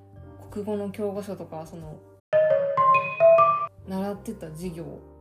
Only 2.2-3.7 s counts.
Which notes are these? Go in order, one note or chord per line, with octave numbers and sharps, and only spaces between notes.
D#5
C#5
C6
D#7
E5
D6